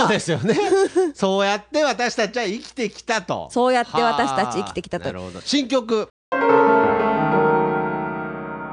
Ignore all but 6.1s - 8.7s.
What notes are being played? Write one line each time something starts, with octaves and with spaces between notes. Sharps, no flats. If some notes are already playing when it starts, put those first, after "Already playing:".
C#4 C5
A#4
C#3 A4
A#4
A3
C#2
A3
D#3
F#3 A#4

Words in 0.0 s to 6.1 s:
そうですよね。そうやって私たちは生きてきたと。そうやって私たち生きてきたとはあなるほど。新曲。